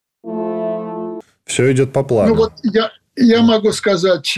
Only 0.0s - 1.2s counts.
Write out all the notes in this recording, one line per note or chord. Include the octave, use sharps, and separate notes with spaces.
F3 A3 E4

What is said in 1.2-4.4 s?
Все идет по плану. Ну вот я, я могу сказать